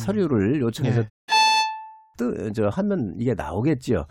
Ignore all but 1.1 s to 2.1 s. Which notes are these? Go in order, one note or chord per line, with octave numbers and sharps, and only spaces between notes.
A5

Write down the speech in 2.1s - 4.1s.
뜨, 저, 하면 이게 나오겠죠.